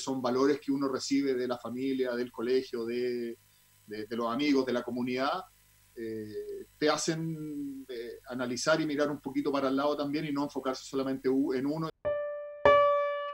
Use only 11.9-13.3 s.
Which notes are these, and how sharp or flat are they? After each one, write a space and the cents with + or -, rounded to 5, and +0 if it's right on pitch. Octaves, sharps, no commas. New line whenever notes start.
D5 -5
D5 -35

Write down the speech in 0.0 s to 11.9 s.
son valores que uno recibe de la familia, del colegio, de, los amigos, de la comunidad, eh, te hacen analizar y mirar un poquito para el lado también y no enfocarse solamente en uno